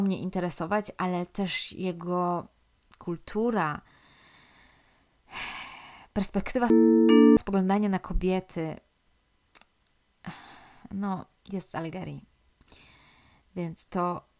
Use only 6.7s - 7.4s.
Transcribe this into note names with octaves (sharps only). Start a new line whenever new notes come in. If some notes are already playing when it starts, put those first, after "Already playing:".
Already playing: A#3 E4 A4
A#3 D4 A4